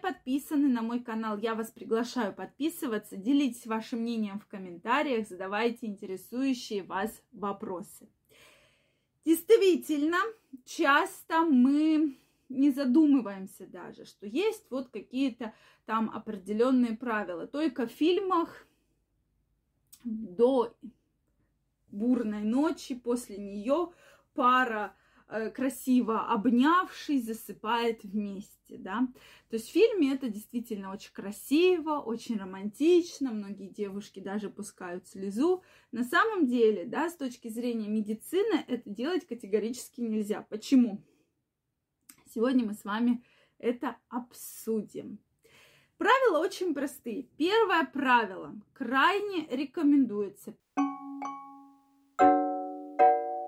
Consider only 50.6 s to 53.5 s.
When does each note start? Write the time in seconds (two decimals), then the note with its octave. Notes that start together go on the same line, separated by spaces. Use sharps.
50.77 C#4 G#5 C#6
51.22 G#5 C#6
52.19 D4 F#4 A#4 C#5 F#5 E6
52.99 F4 A#4 D5 F#5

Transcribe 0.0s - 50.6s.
подписаны на мой канал, я вас приглашаю подписываться, делитесь вашим мнением в комментариях, задавайте интересующие вас вопросы. Действительно, часто мы не задумываемся даже, что есть вот какие-то там определенные правила. Только в фильмах до бурной ночи, после нее пара э, красиво обнявшись, засыпает вместе, да. То есть в фильме это действительно очень красиво, очень романтично, многие девушки даже пускают слезу. На самом деле, да, с точки зрения медицины это делать категорически нельзя. Почему? Сегодня мы с вами это обсудим. Правила очень простые. Первое правило. Крайне рекомендуется